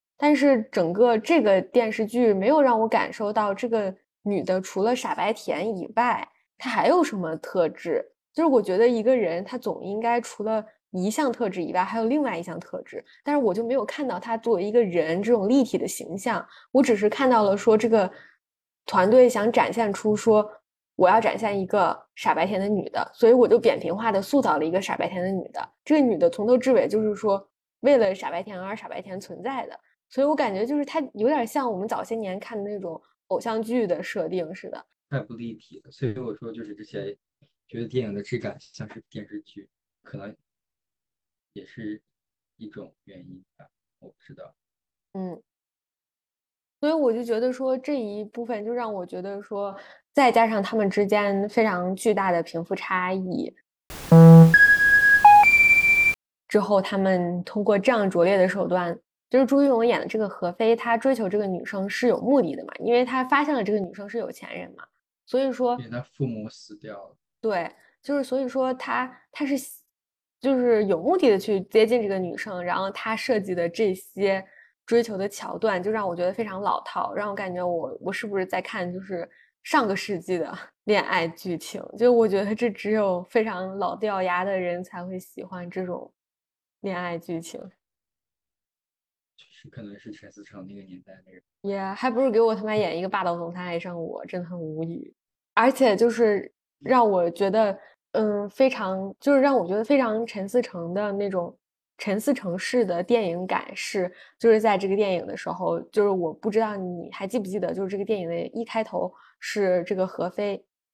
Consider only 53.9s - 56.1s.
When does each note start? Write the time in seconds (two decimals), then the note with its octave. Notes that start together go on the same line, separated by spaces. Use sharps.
54.12 E3
54.54 G#6
55.25 G#5
55.43 D7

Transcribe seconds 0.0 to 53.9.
但是整个这个电视剧没有让我感受到这个女的除了傻白甜以外，她还有什么特质。就是我觉得一个人他总应该除了一项特质以外，还有另外一项特质，但是我就没有看到他作为一个人这种立体的形象，我只是看到了说这个团队想展现出说我要展现一个傻白甜的女的，所以我就扁平化的塑造了一个傻白甜的女的。这个女的从头至尾就是说为了傻白甜而傻白甜存在的，所以我感觉就是她有点像我们早些年看的那种偶像剧的设定似的，太不立体了。所以我说就是这些。觉得电影的质感像是电视剧，可能也是一种原因吧，我不知道。嗯，所以我就觉得说这一部分就让我觉得说，再加上他们之间非常巨大的贫富差异